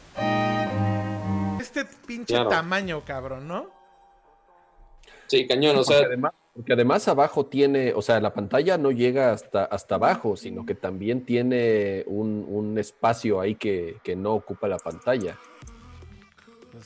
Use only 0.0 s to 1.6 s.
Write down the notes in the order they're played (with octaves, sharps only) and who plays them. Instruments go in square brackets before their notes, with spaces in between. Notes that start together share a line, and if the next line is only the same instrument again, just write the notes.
[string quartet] A#2 G#3 D#4 D#5 G5
G#2 G3 C4 D#4
G2 D#3 G3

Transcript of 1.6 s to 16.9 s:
este pinche Claro. tamaño, cabrón, ¿no? Sí, cañón, o Porque sea, además, porque además abajo tiene, o sea, la pantalla no llega hasta, hasta abajo, sino que también tiene un, un espacio ahí que, que no ocupa la pantalla. Pues